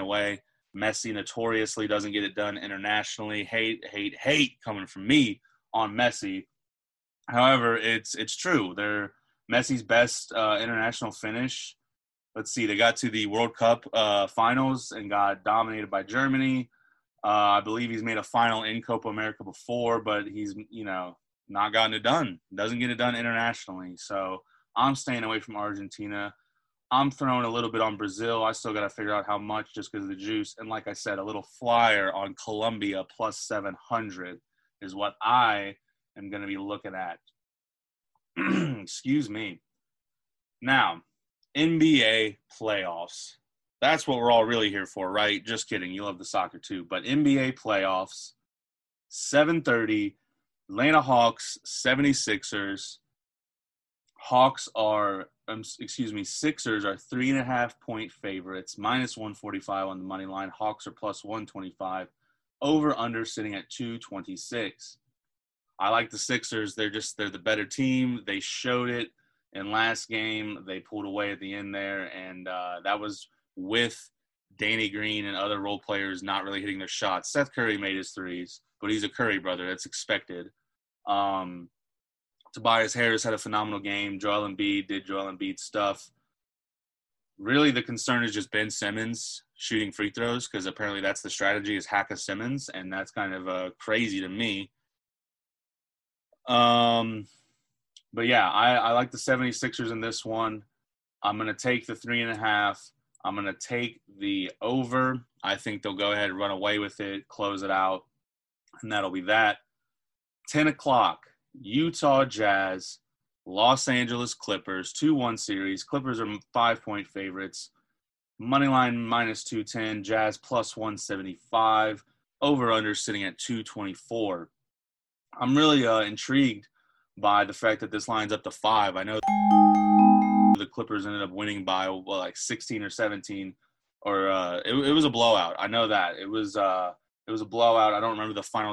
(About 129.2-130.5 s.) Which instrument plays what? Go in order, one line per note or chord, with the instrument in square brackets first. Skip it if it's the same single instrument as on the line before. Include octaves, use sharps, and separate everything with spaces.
[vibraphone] G5
G#3 G#5
D#4 G5
G#3 G5
B3
G#3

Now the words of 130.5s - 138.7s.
the Clippers ended up winning by well, like 16 or 17, or uh, it, it, was a blowout. I know that it was uh, it was a blowout. I don't remember the final